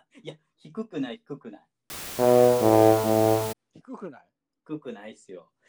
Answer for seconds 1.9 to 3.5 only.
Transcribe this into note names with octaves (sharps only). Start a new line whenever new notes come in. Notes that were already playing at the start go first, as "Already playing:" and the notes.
B2
A2
A2